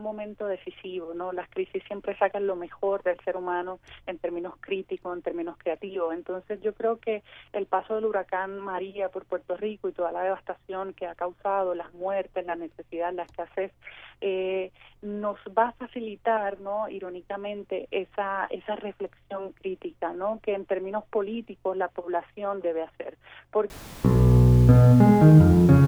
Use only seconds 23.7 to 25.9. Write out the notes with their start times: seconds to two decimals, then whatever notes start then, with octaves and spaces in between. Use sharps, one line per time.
24.05 B1
24.69 B2
25.00 G#3
25.21 D#3
25.40 F2
25.69 C#3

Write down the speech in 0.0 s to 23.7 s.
momento decisivo, ¿no? Las crisis siempre sacan lo mejor del ser humano en términos críticos, en términos creativos. Entonces, yo creo que el paso del huracán María por Puerto Rico y toda la devastación que ha causado, las muertes, la necesidad, la escasez, eh, nos va a facilitar, ¿no? Irónicamente, esa, esa reflexión crítica, ¿no? Que en términos políticos la población debe hacer. ¿Por